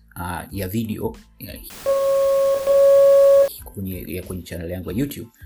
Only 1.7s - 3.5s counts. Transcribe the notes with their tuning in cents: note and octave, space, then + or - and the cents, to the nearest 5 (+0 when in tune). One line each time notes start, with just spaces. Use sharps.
C#5 -20
C#5 +0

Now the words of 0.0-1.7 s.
uh, ya video ya,